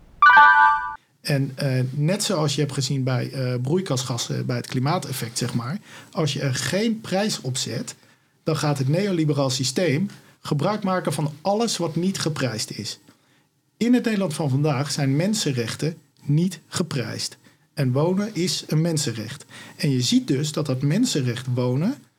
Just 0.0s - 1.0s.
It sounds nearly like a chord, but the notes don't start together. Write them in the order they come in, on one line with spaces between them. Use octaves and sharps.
D6 F#6 B5 G6 A5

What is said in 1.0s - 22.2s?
En eh, net zoals je hebt gezien bij eh, broeikasgassen, bij het klimaateffect, zeg maar. Als je er geen prijs op zet, dan gaat het neoliberaal systeem gebruik maken van alles wat niet geprijsd is. In het Nederland van vandaag zijn mensenrechten niet geprijsd. En wonen is een mensenrecht. En je ziet dus dat dat mensenrecht wonen